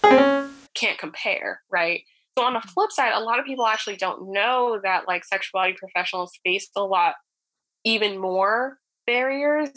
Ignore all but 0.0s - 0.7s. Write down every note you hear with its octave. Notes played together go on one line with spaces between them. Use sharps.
G#4
C4
C#4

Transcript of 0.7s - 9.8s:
can't compare, right? So on the mm-hmm. flip side, a lot of people actually don't know that like sexuality professionals face a lot even more barriers